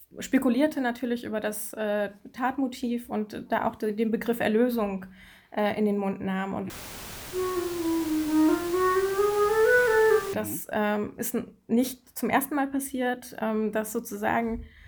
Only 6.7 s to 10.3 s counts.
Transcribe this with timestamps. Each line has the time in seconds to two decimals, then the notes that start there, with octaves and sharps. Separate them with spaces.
7.33 F#4
7.56 F4
7.79 E4
8.02 D#4
8.25 D#4
8.48 F4
8.72 F#4
8.95 G4
9.18 G#4
9.34 G#4
9.49 A4
9.65 B4
9.87 A4
10.11 G4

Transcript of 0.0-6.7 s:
spekulierte natürlich über das äh, Tatmotiv und da auch den Begriff Erlösung äh, in den Mund nahm. Und mhm.